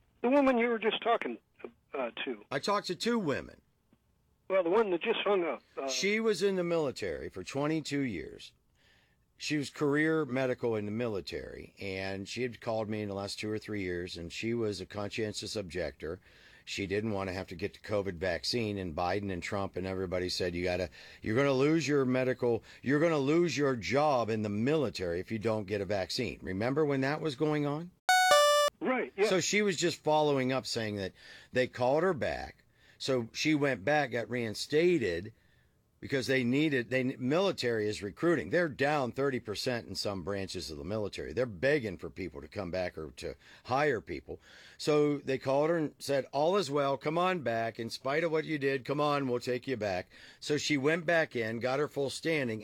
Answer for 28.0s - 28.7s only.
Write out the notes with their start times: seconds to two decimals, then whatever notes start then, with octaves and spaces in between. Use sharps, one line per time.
28.09 F#5
28.31 D5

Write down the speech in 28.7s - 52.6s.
right. Yeah. So she was just following up saying that they called her back. So she went back, got reinstated because they needed they military is recruiting. They're down 30% in some branches of the military. They're begging for people to come back or to hire people. So they called her and said, "All is well. Come on back in spite of what you did. Come on, we'll take you back." So she went back in, got her full standing,